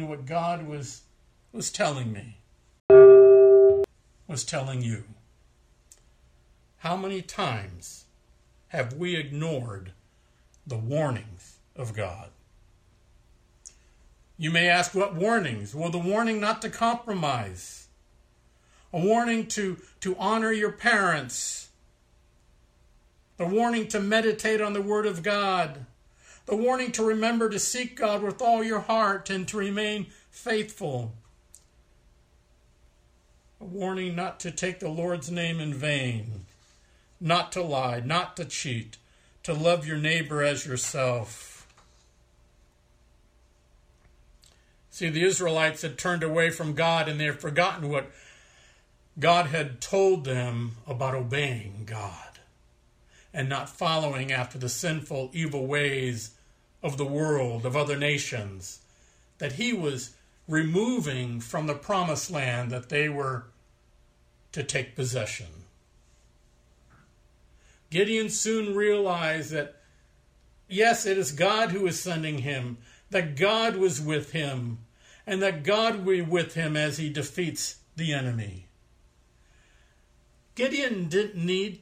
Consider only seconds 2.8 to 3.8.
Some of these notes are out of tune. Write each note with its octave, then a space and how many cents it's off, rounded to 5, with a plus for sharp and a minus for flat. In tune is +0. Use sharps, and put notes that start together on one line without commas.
G4 +0 E5 -40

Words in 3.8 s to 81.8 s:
was telling you. How many times have we ignored the warnings of God? You may ask, what warnings? Well, the warning not to compromise, a warning to, to honor your parents, the warning to meditate on the Word of God, the warning to remember to seek God with all your heart and to remain faithful warning not to take the Lord's name in vain, not to lie, not to cheat, to love your neighbor as yourself. See, the Israelites had turned away from God and they had forgotten what God had told them about obeying God and not following after the sinful, evil ways of the world, of other nations. That He was removing from the promised land that they were to take possession. Gideon soon realized that, yes, it is God who is sending him, that God was with him, and that God will be with him as he defeats the enemy. Gideon didn't need